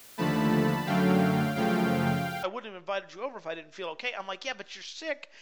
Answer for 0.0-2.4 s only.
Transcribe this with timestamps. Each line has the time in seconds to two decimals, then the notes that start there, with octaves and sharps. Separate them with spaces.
0.18 D#2 D3 F3 A3 A5 B5
0.87 F#2 D3 F#3 A3 F5 G5
1.55 F#2 C#3 F3 A3 F5 G5